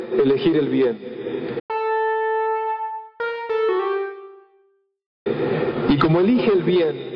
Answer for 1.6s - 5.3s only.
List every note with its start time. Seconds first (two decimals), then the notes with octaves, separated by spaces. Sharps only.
1.70 A4
3.20 A#4
3.49 A4
3.69 F#4
3.79 G4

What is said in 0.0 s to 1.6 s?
elegir el bien.